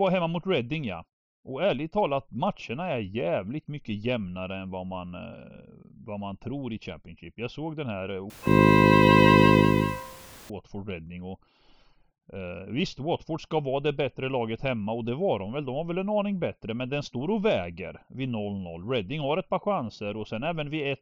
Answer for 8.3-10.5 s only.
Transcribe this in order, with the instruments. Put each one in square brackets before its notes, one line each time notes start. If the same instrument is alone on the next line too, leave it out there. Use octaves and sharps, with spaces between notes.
[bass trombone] G#1 [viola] C5 B5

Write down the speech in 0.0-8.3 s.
var hemma mot Reading ja. Och ärligt talat, matcherna är jävligt mycket jämnare än vad man, eh, vad man tror i Championship. Jag såg den här eh,